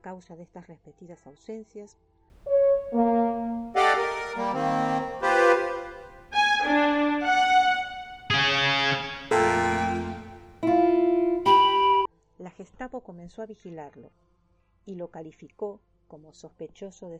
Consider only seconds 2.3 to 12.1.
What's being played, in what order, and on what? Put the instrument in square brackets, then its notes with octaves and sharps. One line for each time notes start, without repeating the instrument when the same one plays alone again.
[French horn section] C#5
A#3
[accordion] G4 A4 D5 D#5 F5 F#5
A#4
G3 A#3
D#3 A#3 C4
F4 G4 B4 C5
[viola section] G#5
D4
F#5
[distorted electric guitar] C#4 G#4
[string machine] F2 A3 F4 [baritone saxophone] A#2 [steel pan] A4 [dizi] G5
[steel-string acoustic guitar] E4 F4
[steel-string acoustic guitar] G4 [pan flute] B5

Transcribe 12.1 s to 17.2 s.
la Gestapo comenzó a vigilarlo y lo calificó como sospechoso de